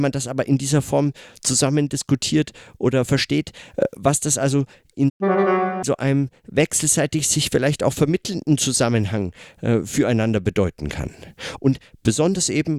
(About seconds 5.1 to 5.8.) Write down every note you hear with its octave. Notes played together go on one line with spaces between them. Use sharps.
G3
F#3
G3
F#3
F#3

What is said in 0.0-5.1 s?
man das aber in dieser Form zusammen diskutiert oder versteht, äh, was das also in